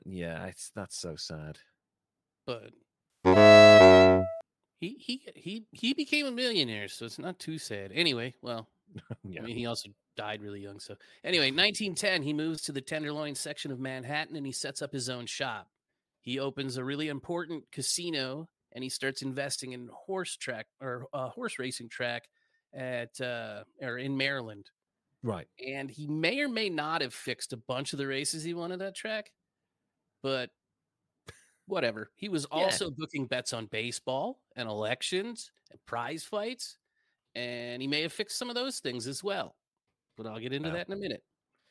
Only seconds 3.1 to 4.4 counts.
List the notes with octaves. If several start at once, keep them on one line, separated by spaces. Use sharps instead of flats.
F#2
G#2 E5
F#2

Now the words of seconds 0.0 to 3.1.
yeah, it's that's so sad. But